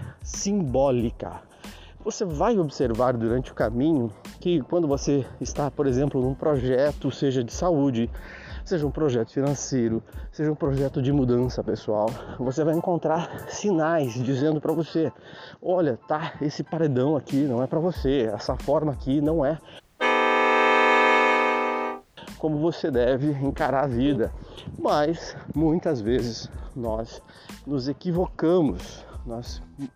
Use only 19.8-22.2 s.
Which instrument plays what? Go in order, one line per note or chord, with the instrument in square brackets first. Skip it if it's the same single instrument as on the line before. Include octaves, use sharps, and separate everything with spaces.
[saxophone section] B3 D#4 G4 A4 C5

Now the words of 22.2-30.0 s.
como você deve encarar a vida. Mas muitas vezes nós nos equivocamos, nós